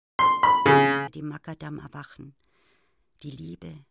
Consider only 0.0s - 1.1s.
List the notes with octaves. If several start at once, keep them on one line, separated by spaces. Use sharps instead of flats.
C6
B5
C#3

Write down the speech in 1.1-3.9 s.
dem Makadam erwachen, die Liebe,